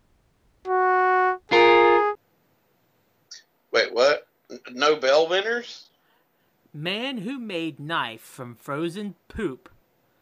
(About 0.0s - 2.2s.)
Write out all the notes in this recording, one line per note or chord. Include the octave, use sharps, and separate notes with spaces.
F#4
F4 G#4 A#4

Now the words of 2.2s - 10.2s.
Wait, what? Nobel winners? Man who made knife from frozen poop.